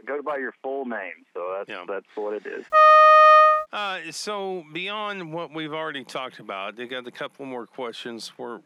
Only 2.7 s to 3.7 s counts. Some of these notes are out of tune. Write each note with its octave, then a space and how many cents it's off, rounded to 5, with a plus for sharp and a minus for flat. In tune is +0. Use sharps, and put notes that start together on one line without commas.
D#5 -10